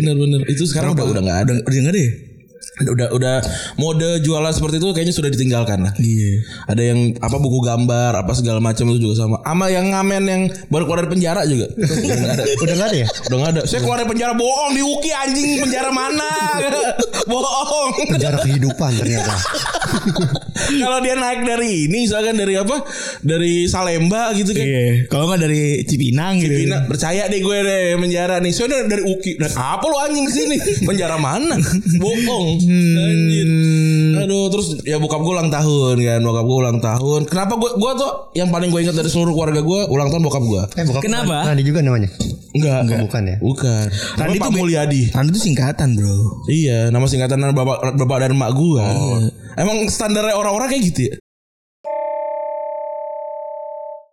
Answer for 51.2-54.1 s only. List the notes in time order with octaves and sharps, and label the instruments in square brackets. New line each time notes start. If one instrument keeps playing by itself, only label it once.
[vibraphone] D5 D#5 A5